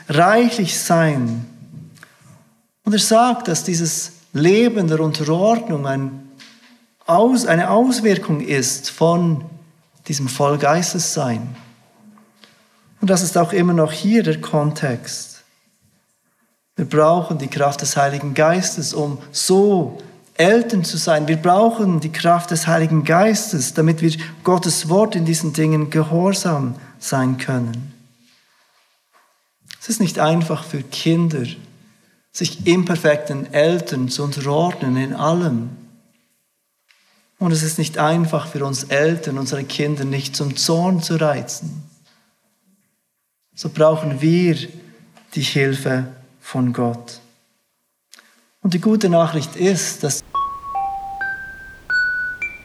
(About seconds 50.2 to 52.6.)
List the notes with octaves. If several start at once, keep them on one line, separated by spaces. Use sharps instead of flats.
C#6
G5
G6
F#6
D7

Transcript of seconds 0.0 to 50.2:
reichlich sein. Und er sagt, dass dieses Leben der Unterordnung ein Aus, eine Auswirkung ist von diesem Vollgeistessein. Und das ist auch immer noch hier der Kontext. Wir brauchen die Kraft des Heiligen Geistes, um so Eltern zu sein. Wir brauchen die Kraft des Heiligen Geistes, damit wir Gottes Wort in diesen Dingen gehorsam sein können. Es ist nicht einfach für Kinder, sich imperfekten Eltern zu unterordnen in allem. Und es ist nicht einfach für uns Eltern, unsere Kinder nicht zum Zorn zu reizen. So brauchen wir die Hilfe von Gott. Und die gute Nachricht ist, dass